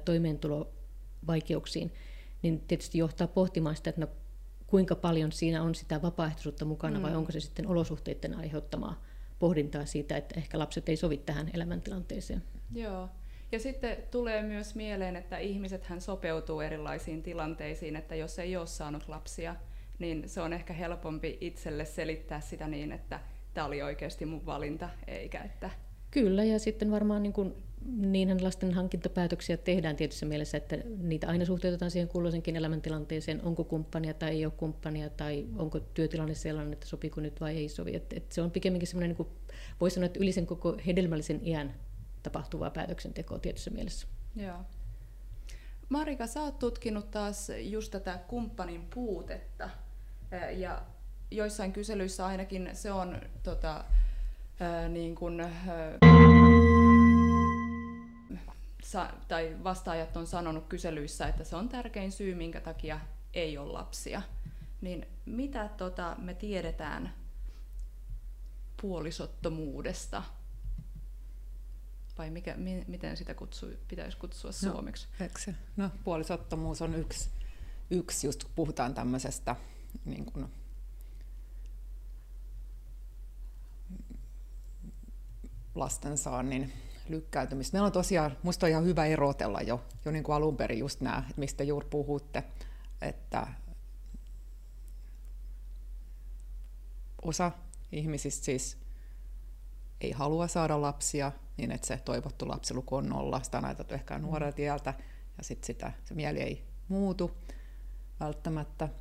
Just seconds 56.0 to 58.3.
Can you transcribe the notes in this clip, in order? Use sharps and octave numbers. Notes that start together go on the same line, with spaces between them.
E2 A#3 C6 B6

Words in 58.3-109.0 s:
sa, tai vastaajat on sanonut kyselyissä, että se on tärkein syy, minkä takia ei ole lapsia. Niin mitä tota, me tiedetään puolisottomuudesta? Vai mikä, mi, miten sitä kutsu, pitäisi kutsua no, suomeksi? Se? No, puolisottomuus on yksi, yksi just kun puhutaan tämmöisestä niin kuin lastensaannin lykkäytymistä. Meillä on tosiaan, minusta on ihan hyvä erotella jo, jo niin kuin alun perin just nämä, että mistä juuri puhutte, että osa ihmisistä siis ei halua saada lapsia, niin että se toivottu lapsiluku on nolla, sitä on ajateltu ehkä nuorelta tieltä, ja sitten sitä, se mieli ei muutu välttämättä.